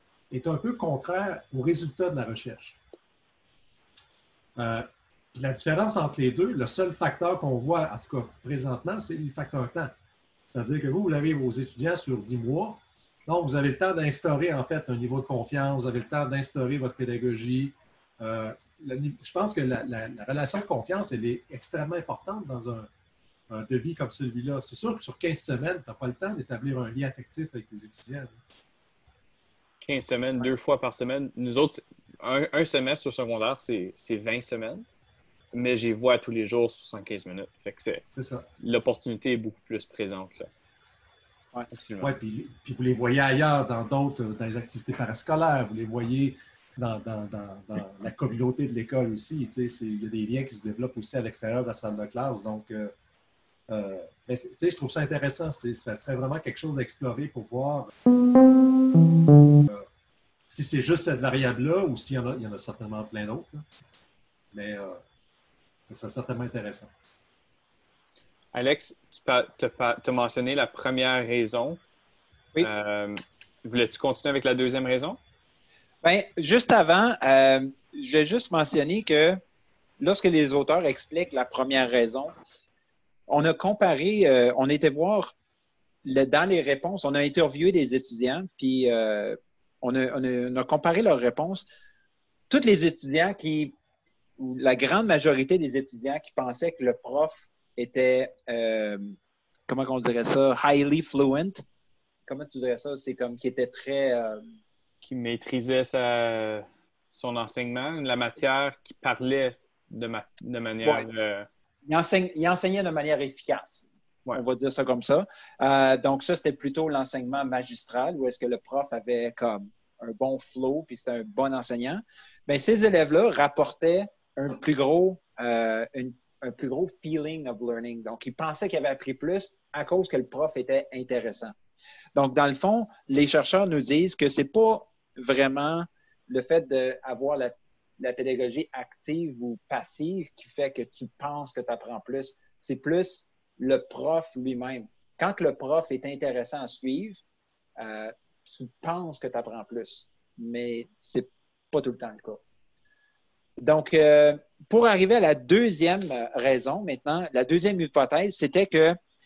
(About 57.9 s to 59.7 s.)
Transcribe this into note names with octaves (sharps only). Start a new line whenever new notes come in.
B3
C4
E3
D3